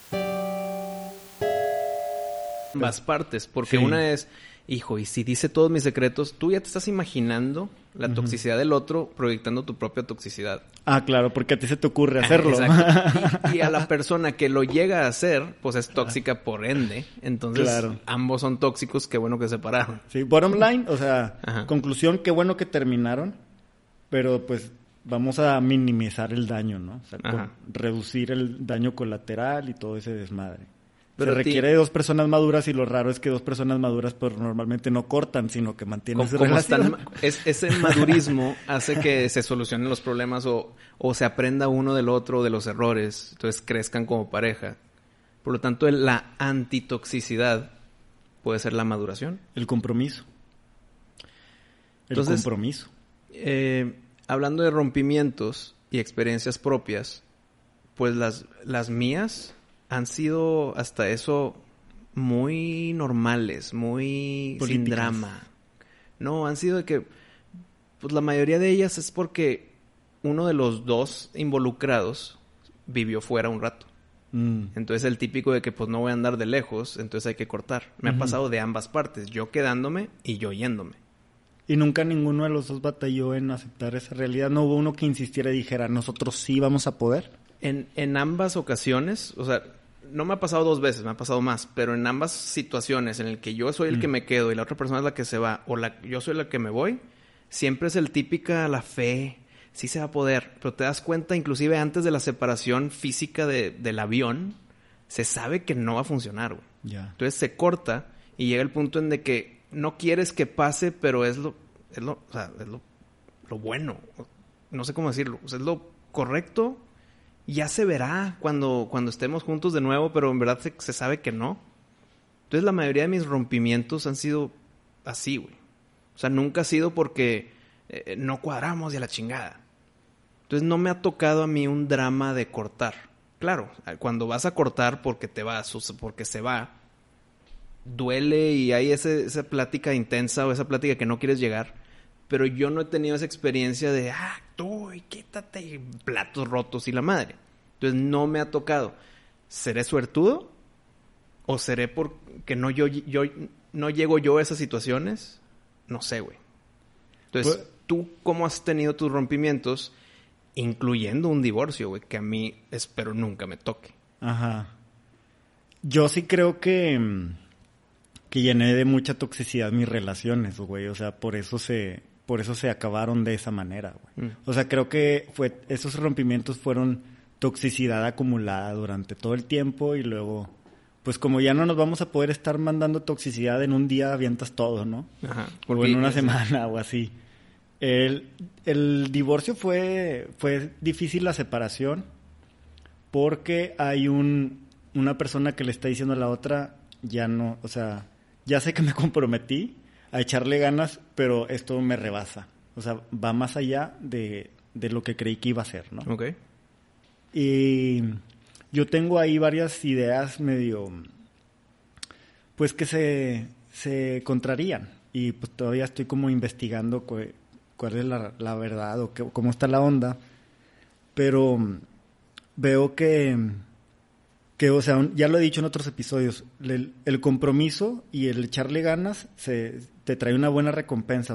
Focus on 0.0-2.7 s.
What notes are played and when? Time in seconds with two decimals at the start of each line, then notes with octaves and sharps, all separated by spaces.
0.12 F#3 G4 D5
1.41 G#4 D5 E5 F5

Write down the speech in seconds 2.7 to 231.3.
ambas partes, porque Sí. una es, hijo, y si dice todos mis secretos, tú ya te estás imaginando la toxicidad del otro proyectando tu propia toxicidad. Ah, claro, porque a ti se te ocurre hacerlo. Exacto. Y, y a la persona que lo llega a hacer, pues es tóxica por ende. Entonces, Claro. ambos son tóxicos, qué bueno que se separaron. Sí, bottom line, o sea, Ajá. conclusión, qué bueno que terminaron, pero pues vamos a minimizar el daño, ¿no? O sea, con- reducir el daño colateral y todo ese desmadre. Pero Se requiere de dos personas maduras y lo raro es que dos personas maduras pues normalmente no cortan, sino que mantienen su relación. están- es- ese madurismo hace que se solucionen los problemas o, o se aprenda uno del otro de los errores, entonces crezcan como pareja. Por lo tanto, el- la antitoxicidad puede ser la maduración. El compromiso. El Entonces- compromiso. Eh, hablando de rompimientos y experiencias propias, pues las, las mías han sido hasta eso muy normales, muy sin drama. No, han sido de que, pues la mayoría de ellas es porque uno de los dos involucrados vivió fuera un rato. Mm. Entonces el típico de que pues no voy a andar de lejos, entonces hay que cortar. Me ha Ujú. pasado de ambas partes, yo quedándome y yo yéndome. Y nunca ninguno de los dos batalló en aceptar esa realidad. No hubo uno que insistiera y dijera, nosotros sí vamos a poder. En, en ambas ocasiones, o sea, no me ha pasado dos veces, me ha pasado más, pero en ambas situaciones en el que yo soy el que me quedo y la otra persona es la que se va, o la, yo soy la que me voy, siempre es el típica la fe, sí se va a poder, pero te das cuenta inclusive antes de la separación física de- del avión, se sabe que no va a funcionar, güey. Entonces se corta y llega el punto en de que no quieres que pase, pero es lo, es lo, es lo, bueno. No sé cómo decirlo. Es lo correcto. Ya se verá cuando, cuando estemos juntos de nuevo, pero en verdad se, se sabe que no. Entonces la mayoría de mis rompimientos han sido así, güey. O sea, nunca ha sido porque eh, no cuadramos y a la chingada. Entonces no me ha tocado a mí un drama de cortar. Claro, cuando vas a cortar porque te vas o porque se va, duele y hay ese, esa plática intensa o esa plática que no quieres llegar. Pero yo no he tenido esa experiencia de, ah, tú, y quítate, platos rotos y la madre. Entonces no me ha tocado. ¿Seré suertudo? ¿O seré porque no, yo, yo, no llego yo a esas situaciones? No sé, güey. Entonces, pues, ¿tú cómo has tenido tus rompimientos? Incluyendo un divorcio, güey, que a mí espero nunca me toque. Ajá. Yo sí creo que, mm, que llené de mucha toxicidad mis relaciones, güey. O sea, por eso se, por eso se acabaron de esa manera, güey. Mm. O sea, creo que fue, esos rompimientos fueron toxicidad acumulada durante todo el tiempo y luego, pues como ya no nos vamos a poder estar mandando toxicidad en un día, avientas todo, ¿no? Ajá. O en una semana o así. El, el divorcio fue, fue difícil la separación porque hay un, una persona que le está diciendo a la otra, ya no, o sea, ya sé que me comprometí a echarle ganas, pero esto me rebasa. O sea, va más allá de, de lo que creí que iba a ser, ¿no? Ok. Y yo tengo ahí varias ideas medio, pues que se, se contrarían. Y pues todavía estoy como investigando cuál es la, la verdad o qué, cómo está la onda. Pero veo que, que, o sea, ya lo he dicho en otros episodios, el, el, compromiso y el echarle ganas se, te trae una buena recompensa.